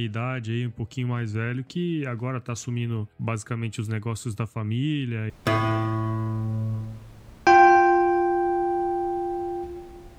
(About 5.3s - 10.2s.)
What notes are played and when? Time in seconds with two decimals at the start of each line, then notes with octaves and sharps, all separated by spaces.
5.47 A2
7.47 F4 G5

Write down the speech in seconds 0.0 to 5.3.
idade aí, um pouquinho mais velho, que agora está assumindo basicamente os negócios da família